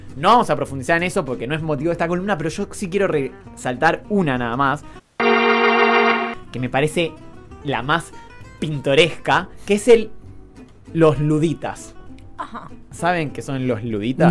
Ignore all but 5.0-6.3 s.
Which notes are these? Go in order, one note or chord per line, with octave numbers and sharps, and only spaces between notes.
A#3 F#4 G#4 F5 G5 A#5